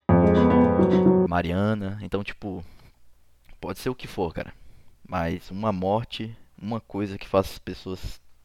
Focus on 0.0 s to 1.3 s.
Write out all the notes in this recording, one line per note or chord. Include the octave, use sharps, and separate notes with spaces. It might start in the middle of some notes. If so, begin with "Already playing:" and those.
F2
G#3
B3
B3
B3
F#3
F#3
F#3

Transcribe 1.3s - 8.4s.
Mariana. Então, tipo, pode ser o que for, cara. Mas uma morte uma coisa que faz as pessoas